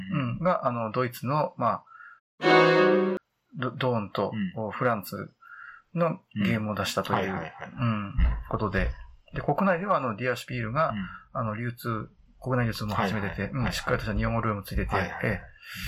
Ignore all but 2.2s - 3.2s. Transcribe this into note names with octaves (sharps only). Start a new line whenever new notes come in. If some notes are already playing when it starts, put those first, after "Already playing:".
E3 D#4 F#4 C5 C#5
G3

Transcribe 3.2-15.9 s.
ドドーンとうんフランツのゲームを出したという、うん、ことで。で、国内ではあの、ディアシュピールが、あの、流通、国内流通も始めてて、うん、しっかりとした日本語ルームついてて、ええ。